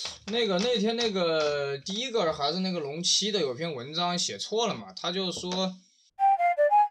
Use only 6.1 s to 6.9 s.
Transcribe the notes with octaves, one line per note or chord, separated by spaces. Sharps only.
G5
F5
D5
G#5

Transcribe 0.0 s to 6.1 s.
那个那天那个第一个还是那个龙七的有篇文章写错了嘛，他就说